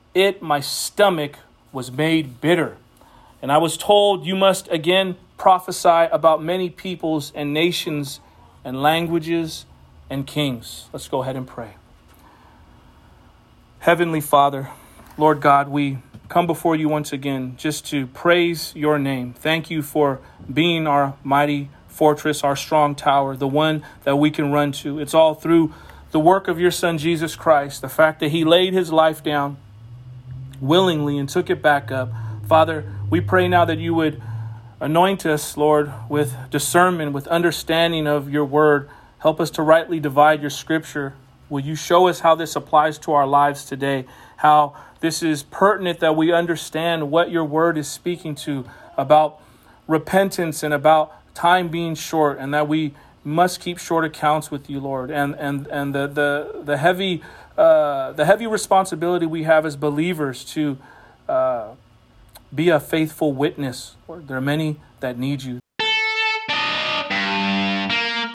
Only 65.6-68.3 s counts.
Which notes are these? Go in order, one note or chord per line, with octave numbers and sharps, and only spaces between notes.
A4
D4 D#5
G2
A#3